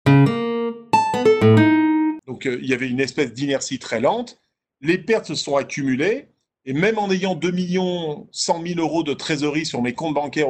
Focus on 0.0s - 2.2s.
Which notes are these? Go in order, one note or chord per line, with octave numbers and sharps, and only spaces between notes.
C#3
A#3
A5
B3
A4
A2
D#4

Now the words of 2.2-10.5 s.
Donc il y avait une espèce d'inertie très lente. Les pertes se sont accumulées et même en ayant 2 millions 100 000 euros de trésorerie sur mes comptes bancaires